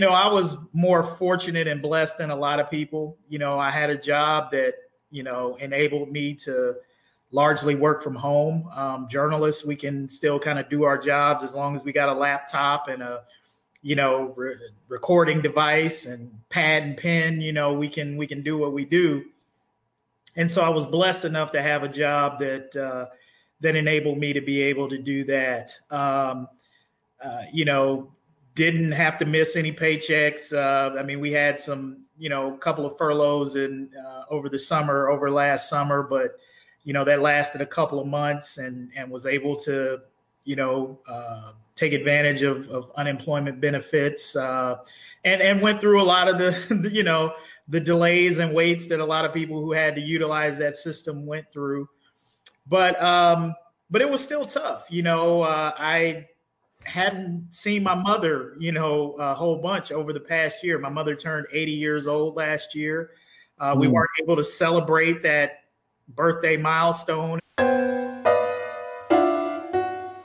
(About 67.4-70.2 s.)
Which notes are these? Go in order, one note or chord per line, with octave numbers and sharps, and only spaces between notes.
B3 C5 G5 G#6
B4 D5 D#5 F5
D4 E4 F4 F5 F#5
F#4